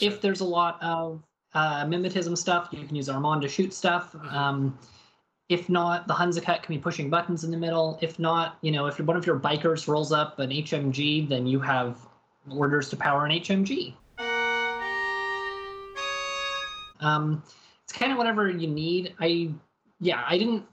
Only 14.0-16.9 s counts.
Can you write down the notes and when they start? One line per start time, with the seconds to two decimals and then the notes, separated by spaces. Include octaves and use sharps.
14.18 A#3 A#4 F#5
14.81 G4 A#5
15.96 C#5 D#6